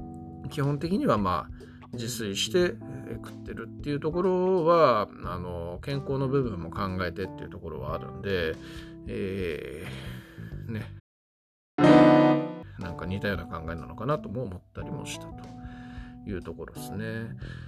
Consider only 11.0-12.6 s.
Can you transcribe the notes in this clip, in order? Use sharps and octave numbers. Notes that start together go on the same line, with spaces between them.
D3 F3 B3 D4 D#4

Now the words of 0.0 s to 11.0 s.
基本的にはまあ自炊して食ってるっていうところはあの健康の部分も考えてっていうところはあるんで、えー、ね